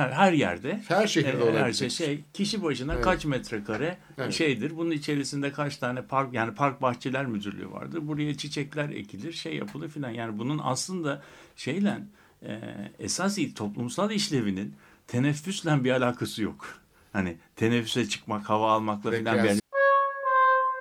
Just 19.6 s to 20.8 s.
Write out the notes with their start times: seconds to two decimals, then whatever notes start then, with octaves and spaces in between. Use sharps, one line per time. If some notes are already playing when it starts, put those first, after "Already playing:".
19.74 C#5
20.25 C5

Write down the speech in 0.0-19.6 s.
her, her yerde Her şehirde her olabilecek. şey, şey kişi başına Evet. kaç metrekare Evet. şeydir. Bunun içerisinde kaç tane park yani park bahçeler müdürlüğü vardır. Buraya çiçekler ekilir, şey yapılır filan. Yani bunun aslında şeyle e, esas toplumsal işlevinin teneffüsle bir alakası yok. Hani teneffüse çıkmak, hava almakla filan